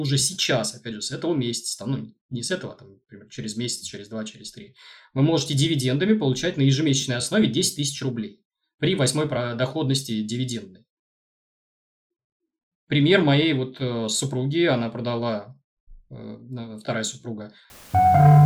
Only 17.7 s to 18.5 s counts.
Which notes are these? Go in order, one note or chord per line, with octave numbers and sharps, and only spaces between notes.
F#2 F#5
D3 F5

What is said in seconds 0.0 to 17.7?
уже сейчас, опять же, с этого месяца, ну, не с этого, там, например, через месяц, через два, через три, вы можете дивидендами получать на ежемесячной основе 10 тысяч рублей при восьмой доходности дивидендной. Пример моей вот э, супруги, она продала, э, вторая супруга,